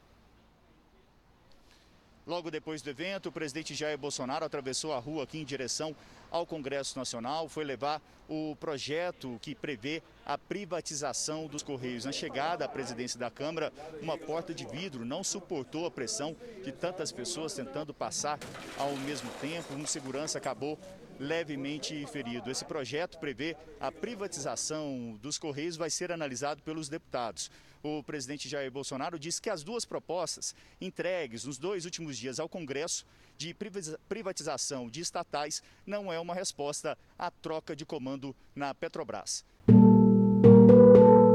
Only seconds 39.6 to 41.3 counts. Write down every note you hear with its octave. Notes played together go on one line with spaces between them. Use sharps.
A#2 G3 A#3 A4
A#2 G3 A#3 A#4
B4
A4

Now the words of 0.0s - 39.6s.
Logo depois do evento, o presidente Jair Bolsonaro atravessou a rua aqui em direção ao Congresso Nacional, foi levar o projeto que prevê a privatização dos Correios. Na chegada à presidência da Câmara, uma porta de vidro não suportou a pressão de tantas pessoas tentando passar ao mesmo tempo. Um segurança acabou levemente ferido. Esse projeto prevê a privatização dos Correios, vai ser analisado pelos deputados. O presidente Jair Bolsonaro disse que as duas propostas entregues nos dois últimos dias ao Congresso de privatização de estatais não é uma resposta à troca de comando na Petrobras.